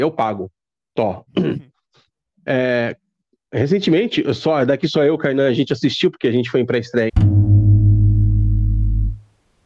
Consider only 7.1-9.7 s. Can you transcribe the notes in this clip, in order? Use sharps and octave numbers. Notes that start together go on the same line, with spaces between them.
G1 G#2